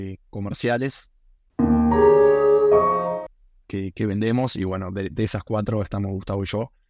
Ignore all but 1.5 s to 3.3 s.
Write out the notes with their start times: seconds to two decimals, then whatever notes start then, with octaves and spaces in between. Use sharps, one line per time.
1.59 D#2 G5
1.91 D2 G4 G#4 C#5 A#5
2.72 F3 D#4 D#5 C#6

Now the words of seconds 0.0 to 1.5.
comerciales